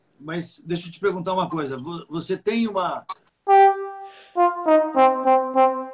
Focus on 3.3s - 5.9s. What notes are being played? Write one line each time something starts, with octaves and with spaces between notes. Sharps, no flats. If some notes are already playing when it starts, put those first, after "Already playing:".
G4
F4
D#4
C4
C4
C4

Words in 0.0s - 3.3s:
mas deixa eu te perguntar uma coisa. Você tem uma